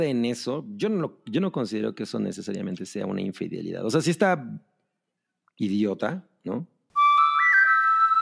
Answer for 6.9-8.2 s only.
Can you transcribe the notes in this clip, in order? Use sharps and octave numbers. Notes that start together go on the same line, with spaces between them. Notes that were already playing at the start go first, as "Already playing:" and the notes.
D6
E6
B6
G6
E6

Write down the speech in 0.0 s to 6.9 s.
en eso, yo no, lo- yo no considero que eso necesariamente sea una infidelidad. O sea, si está idiota, ¿no?